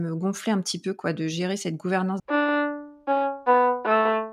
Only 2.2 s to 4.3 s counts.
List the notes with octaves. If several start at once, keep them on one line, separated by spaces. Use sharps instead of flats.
D4
C#4
B3
A3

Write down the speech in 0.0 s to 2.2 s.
me gonflait un petit peu quoi de gérer cette gouvernance